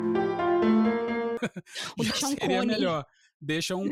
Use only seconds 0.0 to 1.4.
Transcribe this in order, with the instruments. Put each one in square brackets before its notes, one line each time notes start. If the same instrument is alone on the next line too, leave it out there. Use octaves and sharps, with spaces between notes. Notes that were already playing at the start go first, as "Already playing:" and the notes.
Already playing: [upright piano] A2 F3
G4
F4
A3
A#3
A#3